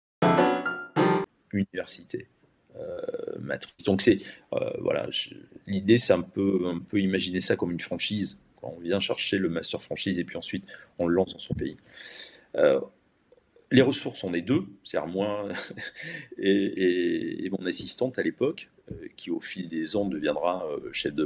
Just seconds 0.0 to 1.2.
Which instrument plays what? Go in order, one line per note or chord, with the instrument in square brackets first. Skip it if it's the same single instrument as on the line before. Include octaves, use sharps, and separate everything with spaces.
[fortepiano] F2 D3 G#3 E4
F#3 B3 C#4 D4
F6
D3 D#3 F3 G3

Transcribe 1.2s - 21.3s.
université. matrice. Donc c'est voilà, l'idée c'est un peu un peu imaginer ça comme une franchise on vient chercher le master franchise et puis ensuite on le lance dans son pays. Euh, les ressources, on est deux, c'est-à-dire moi et, mon assistante à l'époque, euh, qui au fil des ans deviendra euh, chef de